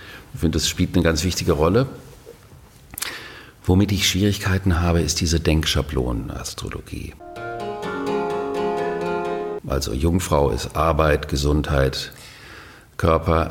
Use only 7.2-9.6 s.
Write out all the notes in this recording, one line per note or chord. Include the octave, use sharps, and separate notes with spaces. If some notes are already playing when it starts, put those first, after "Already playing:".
Already playing: D#4 F4
A#2
G#3
F#2 D4
F3 G#3
F#2
F3 G#3
F2 B3
F3 G#3
F2 D#4